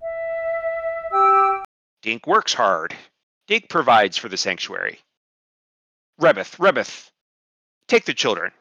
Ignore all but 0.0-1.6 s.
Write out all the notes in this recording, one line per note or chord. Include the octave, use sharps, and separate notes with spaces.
E5
G4 G5 E6